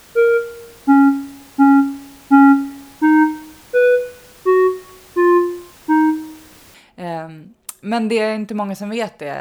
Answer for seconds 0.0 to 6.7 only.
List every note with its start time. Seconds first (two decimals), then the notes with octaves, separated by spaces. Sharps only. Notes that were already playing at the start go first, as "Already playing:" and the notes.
0.15 A#4
0.87 C#4
1.58 C#4
2.30 C#4
3.01 D#4
3.73 B4
4.45 F#4
5.16 F4
5.88 D#4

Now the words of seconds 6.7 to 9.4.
Ehm, men det är inte många som vet det.